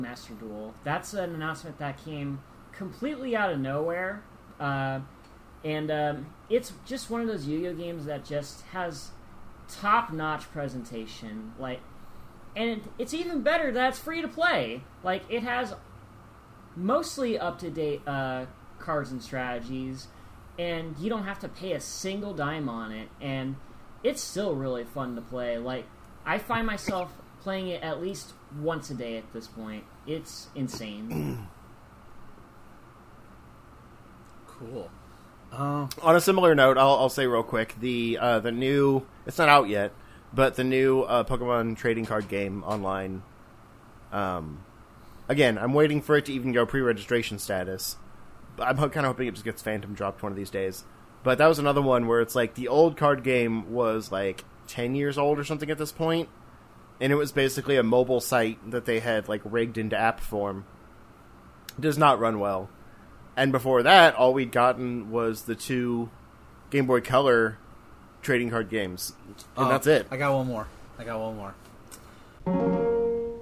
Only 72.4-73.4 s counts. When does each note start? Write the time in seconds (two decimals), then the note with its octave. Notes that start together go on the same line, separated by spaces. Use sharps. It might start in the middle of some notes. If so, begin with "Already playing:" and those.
72.46 F#3
72.53 C#4
72.60 A#3
72.66 F#3
72.73 A#3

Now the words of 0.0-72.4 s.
Master Duel. That's an announcement that came completely out of nowhere, uh, and um, it's just one of those Yu-Gi-Oh! games that just has top-notch presentation. Like, and it's even better that it's free to play. Like, it has mostly up-to-date uh, cards and strategies, and you don't have to pay a single dime on it, and it's still really fun to play. Like I find myself playing it at least once a day at this point. It's insane. Cool. Uh, On a similar note, I'll, I'll say real quick the uh, the new it's not out yet, but the new uh, Pokemon trading card game online. Um, again, I'm waiting for it to even go pre-registration status. I'm kind of hoping it just gets Phantom dropped one of these days. But that was another one where it's like the old card game was like ten years old or something at this point, and it was basically a mobile site that they had like rigged into app form. It does not run well. And before that, all we'd gotten was the two Game Boy Color trading card games, and uh, that's it. I got one more. I got one more.